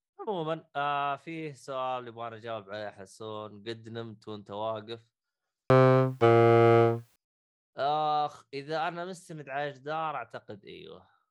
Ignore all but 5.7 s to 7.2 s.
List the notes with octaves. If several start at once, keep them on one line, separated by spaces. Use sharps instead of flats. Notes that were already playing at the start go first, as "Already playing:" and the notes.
Already playing: C3
A#2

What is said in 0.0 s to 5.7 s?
عموما آه فيه سؤال يبغى أجاوب عليه حسون. قد نمت وأنت واقف؟